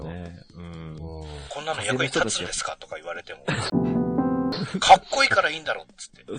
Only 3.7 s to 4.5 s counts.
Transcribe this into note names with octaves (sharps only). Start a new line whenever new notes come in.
D2 C3 F3 B3
B3
C4